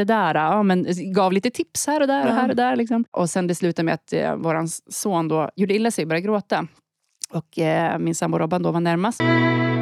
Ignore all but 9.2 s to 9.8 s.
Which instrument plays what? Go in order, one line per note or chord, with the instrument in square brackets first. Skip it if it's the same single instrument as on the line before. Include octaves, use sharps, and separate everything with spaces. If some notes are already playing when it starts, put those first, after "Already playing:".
Already playing: [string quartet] B2 A3 E4